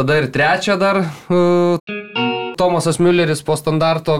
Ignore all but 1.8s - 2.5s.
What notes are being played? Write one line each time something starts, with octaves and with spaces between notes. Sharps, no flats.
G#3
B2 F#4 A#4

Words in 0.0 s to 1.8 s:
tada ir trečią dar uh,